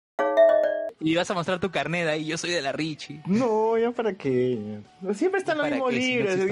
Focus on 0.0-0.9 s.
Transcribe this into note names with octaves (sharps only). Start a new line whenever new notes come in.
D#4 G#4 C#5 F5
E5
D#5
D5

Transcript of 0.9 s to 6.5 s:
Y vas a mostrar tu carnet ahí. Yo soy de la Richie. No, ya para qué. Siempre están los ¿Para mismos qué? Si no libros.